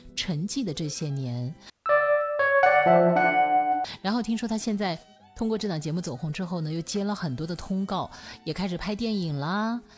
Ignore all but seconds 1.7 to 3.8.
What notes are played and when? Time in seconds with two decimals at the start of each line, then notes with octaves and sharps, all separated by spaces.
1.86 D5 E6
2.39 C#5
2.63 D5 F#5
2.86 F3 E5
3.16 D4 F#5